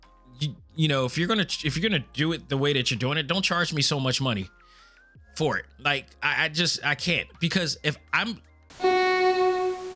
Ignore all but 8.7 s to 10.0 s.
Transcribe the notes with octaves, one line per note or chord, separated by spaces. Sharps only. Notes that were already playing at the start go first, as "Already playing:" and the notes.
F#4